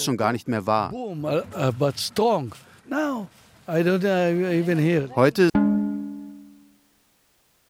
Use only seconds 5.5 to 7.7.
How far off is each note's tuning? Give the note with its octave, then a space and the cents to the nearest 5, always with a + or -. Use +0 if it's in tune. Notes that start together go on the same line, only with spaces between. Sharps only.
G#3 +0 D4 -45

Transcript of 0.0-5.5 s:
schon gar nicht mehr wahr. Heute